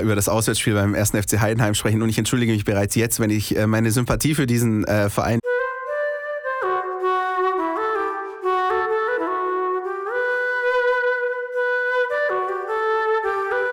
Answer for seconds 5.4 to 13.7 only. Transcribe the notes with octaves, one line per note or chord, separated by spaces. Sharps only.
B4
C5
D5
C5
F#4
F#4
E4
A4
G4
F#4
A4
A4
B4
E4
F#4
G4
B4
B4
D5
F#4
G4
A4
G4
B4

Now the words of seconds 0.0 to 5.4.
über das Auswärtsspiel beim 1. FC Heidenheim sprechen. Und ich entschuldige mich bereits jetzt, wenn ich äh, meine Sympathie für diesen äh, Verein